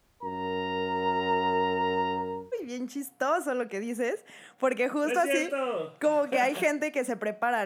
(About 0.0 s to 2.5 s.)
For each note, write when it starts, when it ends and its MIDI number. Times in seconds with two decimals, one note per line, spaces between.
0.21 2.42 42
0.21 2.42 70
0.21 2.42 82